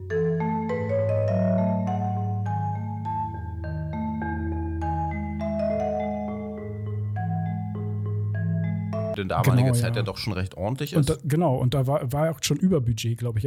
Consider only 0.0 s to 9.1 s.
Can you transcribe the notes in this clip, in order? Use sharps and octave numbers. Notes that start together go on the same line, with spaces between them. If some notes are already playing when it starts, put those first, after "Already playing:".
Already playing: F#2
E3 A4
A3
G#2 B4
C#5
G#2
D#5
F#3 E5
A3
G#2 F#5
G#2
D#3 G#5
A3
E2 A5
E2
D#3
A3
E2
E2
D#3 G#5
G#3
G#3 E5
D#5
A2
F#5
G#3
A2
G#2
G#2
E3 F#5
G#3
G#2
G#2
E3
G#3
A2 E5